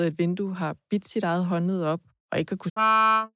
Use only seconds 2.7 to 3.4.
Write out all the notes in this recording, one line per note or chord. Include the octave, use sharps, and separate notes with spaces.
A3